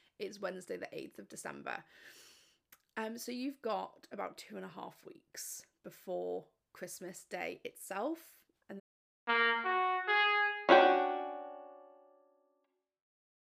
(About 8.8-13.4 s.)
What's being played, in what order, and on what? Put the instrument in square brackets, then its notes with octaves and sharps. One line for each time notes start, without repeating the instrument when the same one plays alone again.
[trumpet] A#3
F#4
G#4
[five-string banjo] C#4 D4 F#4 G5